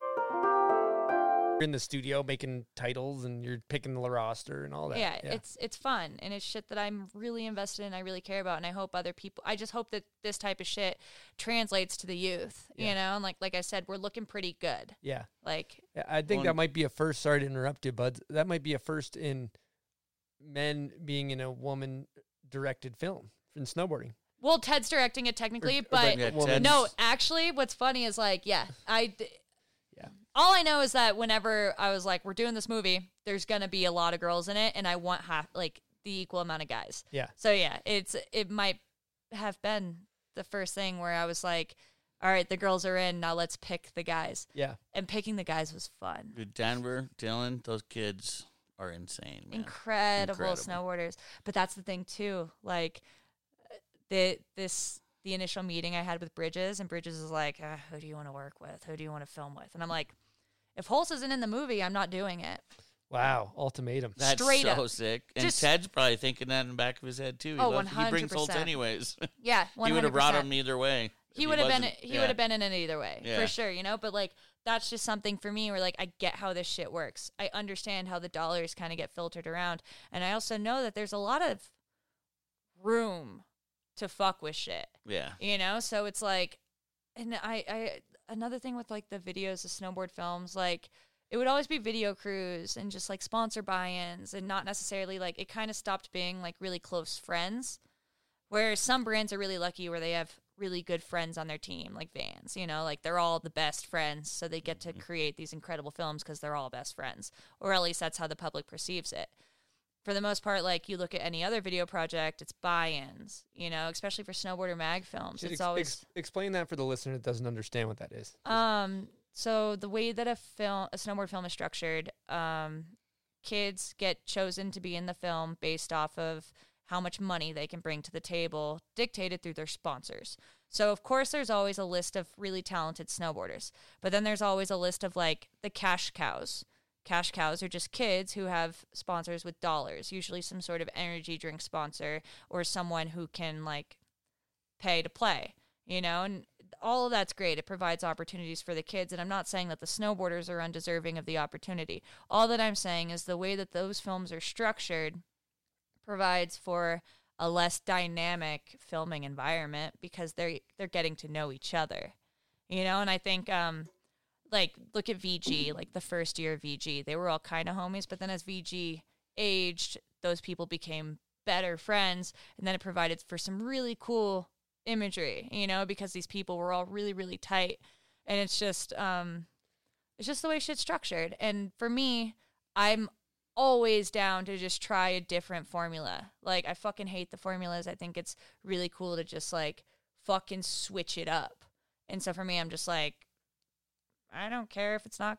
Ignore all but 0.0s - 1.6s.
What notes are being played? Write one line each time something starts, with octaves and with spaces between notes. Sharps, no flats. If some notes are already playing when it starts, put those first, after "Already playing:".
Already playing: C5 D5
A#4
C4 F4
G4
A3 E5
D4 F4 G5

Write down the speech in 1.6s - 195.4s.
in the studio making titles and you're picking the roster and all that. Yeah, it's it's fun and it's shit that I'm really invested in. I really care about, and I hope other people. I just hope that this type of shit translates to the youth. You know, and like like I said, we're looking pretty good. yeah. Like Yeah, I think Well, that might be a first. Sorry to interrupt you, bud. That might be a first in men being in a woman directed film in snowboarding. Well, Ted's directing it technically, Or- but Yeah, Ted's- no, actually, what's funny is like, yeah, I. Yeah. All I know is that whenever I was like, we're doing this movie, there's gonna be a lot of girls in it, and I want half like the equal amount of guys. Yeah. So yeah, it's it might have been the first thing where I was like, all right, the girls are in, now let's pick the guys. Yeah. And picking the guys was fun. Dude, Denver, Dylan, those kids are insane, man. incredible, Incredible. snowboarders. But that's the thing too. Like the this the initial meeting I had with Bridges, and Bridges is like, uh, "Who do you want to work with? Who do you want to film with?" And I'm like, "If Holtz isn't in the movie, I'm not doing it." Wow. Ultimatum. That's straight so up. sick. And Just- Ted's probably thinking that in the back of his head too. He, Oh, loves- he brings Holtz 100%. anyways. Yeah, he would have brought him either way. if he would have been wasn't- he yeah. would have been in it either way Yeah. for sure you know but like that's just something for me where like i get how this shit works i understand how the dollars kind of get filtered around and i also know that there's a lot of room to fuck with shit. Yeah. you know? So it's like and i i another thing with like the videos of snowboard films like it would always be video crews and just like sponsor buy-ins and not necessarily like it kind of stopped being like really close friends. Where some brands are really lucky where they have really good friends on their team like vans you know? Like they're all the best friends so they get to mm-hmm. create these incredible films because they're all best friends. Or at least that's how the public perceives it for the most part like you look at any other video project it's buy-ins you know especially for snowboarder mag films Should it's ex- always ex- explain that for the listener that doesn't understand what that is. um, so the way that a film, a snowboard film is structured, um, kids get chosen to be in the film based off of how much money they can bring to the table, dictated through their sponsors. So of course, there's always a list of really talented snowboarders, but then there's always a list of like the cash cows. Cash cows are just kids who have sponsors with dollars, usually some sort of energy drink sponsor or someone who can like pay to play, you know, and all of that's great. It provides opportunities for the kids. And I'm not saying that the snowboarders are undeserving of the opportunity. All that I'm saying is the way that those films are structured provides for a less dynamic filming environment because they're they're getting to know each other. You know, and I think um like look at VG, like the first year of VG, they were all kind of homies, but then as VG aged, those people became better friends, and then it provided for some really cool imagery, you know, because these people were all really, really tight, and it's just, um, it's just the way shit's structured. And for me, I'm always down to just try a different formula. Like I fucking hate the formulas. I think it's really cool to just like fucking switch it up And so for me, I'm just like, I don't care if it's not